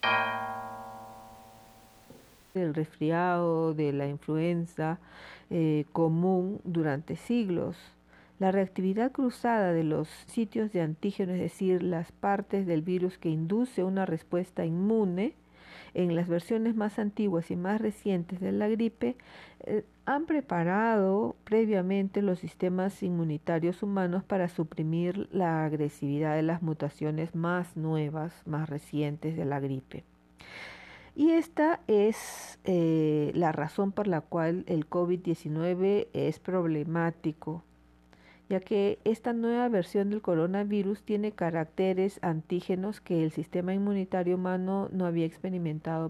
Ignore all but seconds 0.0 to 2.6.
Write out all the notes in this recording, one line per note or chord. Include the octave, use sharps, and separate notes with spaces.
A2 A#3 D#5 G5